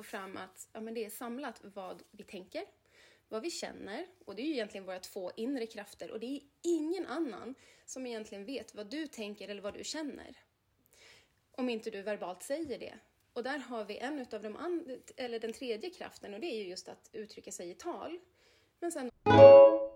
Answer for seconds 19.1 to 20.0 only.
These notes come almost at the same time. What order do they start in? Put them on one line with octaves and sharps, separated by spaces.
G#4 B4 E4 C#5